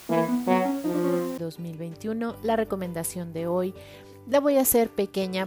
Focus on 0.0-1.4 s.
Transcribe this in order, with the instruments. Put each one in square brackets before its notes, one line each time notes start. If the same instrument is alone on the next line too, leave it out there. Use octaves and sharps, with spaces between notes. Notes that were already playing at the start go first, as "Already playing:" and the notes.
[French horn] E3 [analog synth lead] A#3
[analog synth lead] B3
[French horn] F#3 [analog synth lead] B3
[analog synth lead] C#4
[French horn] F3 [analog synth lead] D#4
[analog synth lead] D4
C#4
C4